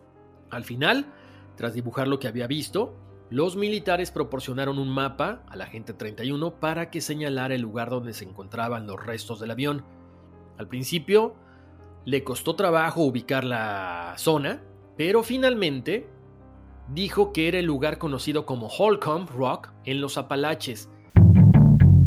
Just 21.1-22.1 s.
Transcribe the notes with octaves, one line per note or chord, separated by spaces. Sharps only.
F#2 A2 E3
G#2 D3 F3 F#3
A1 D3 G3 A3
G1 F#2 C#3 F3